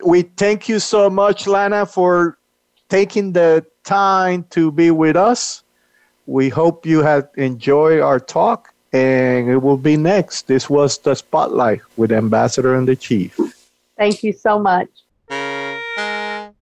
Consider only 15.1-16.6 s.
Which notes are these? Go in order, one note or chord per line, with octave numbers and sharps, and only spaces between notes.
C#3 A#4
G#3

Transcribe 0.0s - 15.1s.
We thank you so much, Lana, for taking the time to be with us. We hope you have enjoyed our talk, and it will be next. This was the Spotlight with Ambassador and the Chief. Thank you so much.